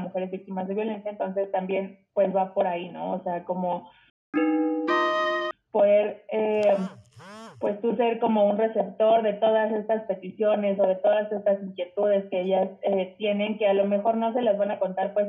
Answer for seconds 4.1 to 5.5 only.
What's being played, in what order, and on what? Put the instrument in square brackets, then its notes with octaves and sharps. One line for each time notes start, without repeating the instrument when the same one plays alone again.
[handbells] D4 D#4 B4
[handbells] F4 C6 D6 [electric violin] D#5